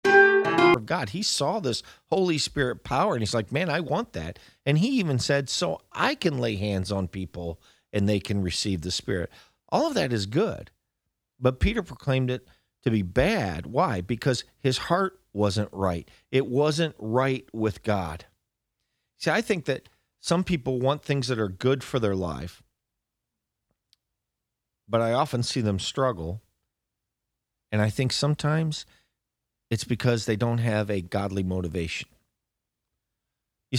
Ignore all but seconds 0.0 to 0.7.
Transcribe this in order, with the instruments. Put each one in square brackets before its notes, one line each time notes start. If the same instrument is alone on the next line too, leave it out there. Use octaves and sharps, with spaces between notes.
[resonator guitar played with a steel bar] A3 G4
E3
F4